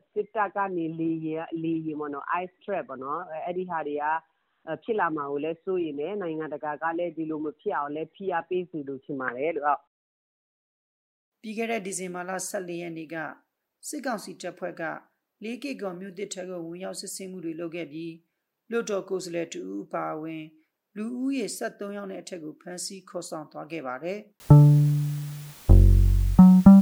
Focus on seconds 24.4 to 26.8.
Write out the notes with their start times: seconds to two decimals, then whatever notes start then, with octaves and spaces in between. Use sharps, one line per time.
24.50 D3
25.69 F#1
26.39 F#3
26.66 G3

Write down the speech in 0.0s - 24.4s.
စစ်တပ်ကနေလေရ လေရပေါ့နော် ice trap ပေါ့နော်အဲ့ဒီဟာတွေက ဖြစ်လာမှာကိုလည်းစိုးရင်လည်းနိုင်ငံတကာကလည်းဒီလိုမဖြစ်အောင်လည်းဖိအားပေးစီလို့ချင်ပါတယ်လို့ ပြီးခဲ့တဲ့ဒီဇင်ဘာလ14ရက်နေ့က စစ်ကောင်စီတပ်ဖွဲ့က၄ကီကောမြို့တစ်ထက်ကိုဝင်ရောက်စစ်ဆင်မှုတွေလုပ်ခဲ့ပြီးလွတ်တော်ကိုယ်စားလှယ်တူဦးပါဝင် လူဦးရေ73ယောက်နဲ့အထက်ကိုဖမ်းဆီးခေါ်ဆောင်သွားခဲ့ပါတယ်။